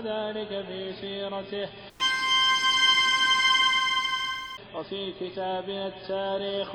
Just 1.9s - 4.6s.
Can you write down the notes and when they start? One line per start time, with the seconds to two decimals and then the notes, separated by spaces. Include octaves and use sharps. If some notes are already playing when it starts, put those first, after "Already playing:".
2.00 C6 G6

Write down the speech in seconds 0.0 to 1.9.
ذلك في سيرته